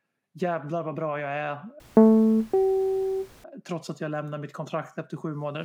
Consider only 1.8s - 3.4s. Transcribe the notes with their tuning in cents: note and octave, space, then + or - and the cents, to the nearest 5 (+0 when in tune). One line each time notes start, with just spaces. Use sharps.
A3 +5
G4 -40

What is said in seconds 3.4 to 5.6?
trots att jag lämnar mitt kontrakt efter sju månader.